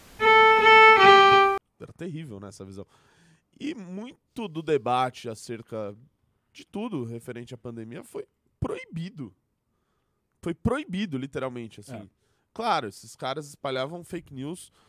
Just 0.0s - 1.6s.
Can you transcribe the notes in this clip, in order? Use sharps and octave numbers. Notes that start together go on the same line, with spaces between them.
A4
A4
G4